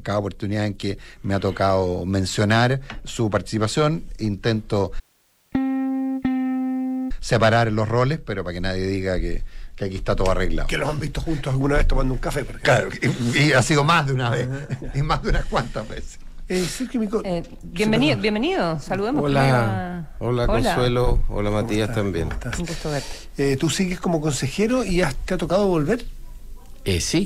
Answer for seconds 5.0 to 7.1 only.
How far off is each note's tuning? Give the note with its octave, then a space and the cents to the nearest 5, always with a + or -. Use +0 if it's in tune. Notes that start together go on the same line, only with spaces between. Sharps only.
C4 +25
C4 -20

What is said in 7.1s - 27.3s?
separar los roles, pero para que nadie diga que, que aquí está todo arreglado. Que los han visto juntos alguna vez tomando un café. Claro, y, y ha sido más de una vez, y más de unas cuantas veces. Eh, Eh, bienvenido, bienvenido. Saludemos Hola, primero hola, a- Consuelo, hola Matías también. Un gusto verte. eh, ¿tú sigues como consejero y has- te ha tocado volver? Eh, sí,